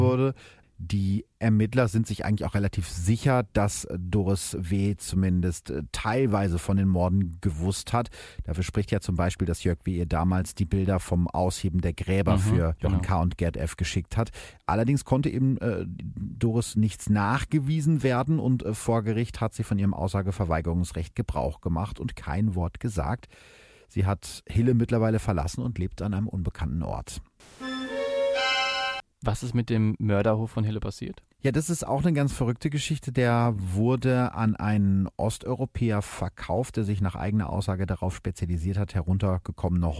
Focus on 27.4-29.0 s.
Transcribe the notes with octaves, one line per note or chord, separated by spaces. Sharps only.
C4 A6
A#4 C#5
G5 C6 E6 F#6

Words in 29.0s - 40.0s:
Was ist mit dem Mörderhof von Hille passiert? Ja, das ist auch eine ganz verrückte Geschichte. Der wurde an einen Osteuropäer verkauft, der sich nach eigener Aussage darauf spezialisiert hat, heruntergekommene